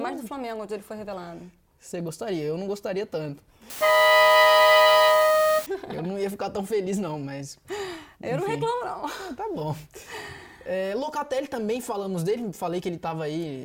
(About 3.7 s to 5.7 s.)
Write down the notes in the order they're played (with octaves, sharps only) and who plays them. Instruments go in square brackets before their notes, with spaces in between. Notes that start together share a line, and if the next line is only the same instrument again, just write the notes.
[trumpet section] A#4 G#5 B5 [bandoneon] D#5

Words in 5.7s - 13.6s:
Eu não ia ficar tão feliz não, mas... eu não reclamo não. Ah, tá bom. É, Locatelli também falamos dele, falei que ele estava aí.